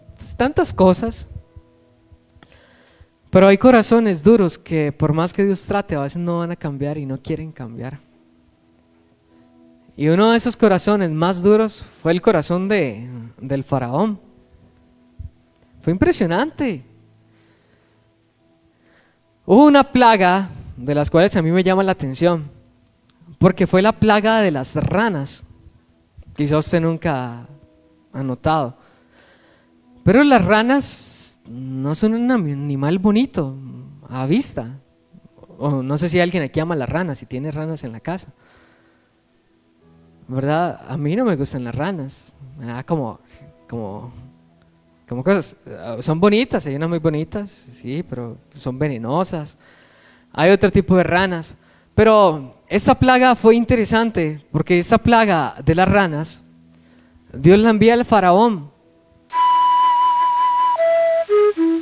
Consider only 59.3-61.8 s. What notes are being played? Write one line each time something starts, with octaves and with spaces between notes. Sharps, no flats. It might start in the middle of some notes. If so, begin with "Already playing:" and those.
B5
E5
G#4
E4